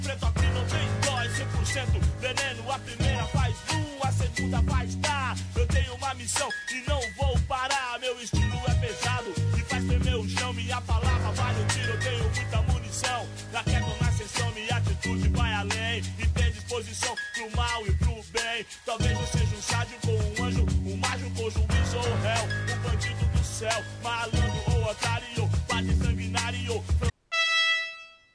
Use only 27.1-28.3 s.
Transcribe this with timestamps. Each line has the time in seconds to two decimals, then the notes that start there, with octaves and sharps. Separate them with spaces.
27.33 E5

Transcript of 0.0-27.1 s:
Preto aqui não tem dó, é 100% veneno. A primeira faz um, a segunda faz tá. Eu tenho uma missão e não vou parar. Meu estilo é pesado e faz tremer o chão. Minha palavra vale o tiro, eu tenho muita munição. Na queda na sessão, minha atitude vai além. E tem disposição pro mal e pro bem. Talvez eu